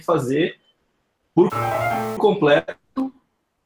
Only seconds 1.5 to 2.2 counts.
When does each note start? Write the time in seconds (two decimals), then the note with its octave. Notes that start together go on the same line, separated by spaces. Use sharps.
1.52 A#2 E6
1.62 G5
1.71 A#2 E5
1.81 F5
1.90 A3 G5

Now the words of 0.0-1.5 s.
fazer por